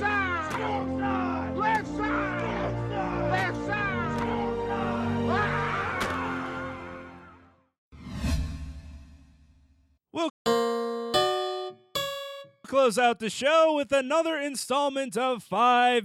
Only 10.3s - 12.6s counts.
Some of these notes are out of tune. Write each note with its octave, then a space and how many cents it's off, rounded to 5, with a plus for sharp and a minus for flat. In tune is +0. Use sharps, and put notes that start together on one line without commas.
A#3 +0 C5 +20
F#4 +0 D5 +40 A5 -45
C#5 +5 C#6 +40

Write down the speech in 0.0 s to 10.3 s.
side! Strong side! Left side! Left side! Strong side! Ah! We'll